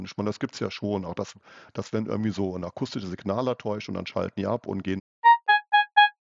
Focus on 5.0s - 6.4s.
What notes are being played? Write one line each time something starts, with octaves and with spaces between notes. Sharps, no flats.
A#5
G#5
G#5
G#5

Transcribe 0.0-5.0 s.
Ich meine, das gibt es ja schon, auch dass, dass wenn irgendwie so ein akustisches Signal ertäuscht und dann schalten die ab und gehen